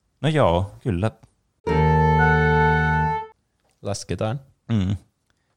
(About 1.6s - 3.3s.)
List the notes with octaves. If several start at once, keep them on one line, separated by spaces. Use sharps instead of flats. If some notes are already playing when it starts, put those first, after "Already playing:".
D#2 A4 A#4
F#5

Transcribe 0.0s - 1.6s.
No joo, kyllä.